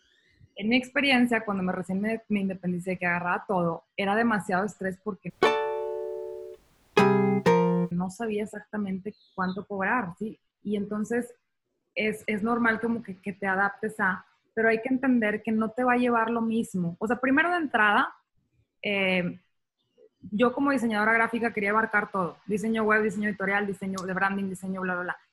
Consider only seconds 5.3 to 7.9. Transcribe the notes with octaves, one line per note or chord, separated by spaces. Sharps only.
F#4 A4 D5 A5
C3 G3 G#4
F3 A#4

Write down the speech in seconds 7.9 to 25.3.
no sabía exactamente cuánto cobrar, ¿sí? Y entonces es, es normal como que, que, te adaptes a, pero hay que entender que no te va a llevar lo mismo. O sea, primero de entrada, eh, yo como diseñadora gráfica quería abarcar todo, diseño web, diseño editorial, diseño de branding, diseño bla, bla, bla.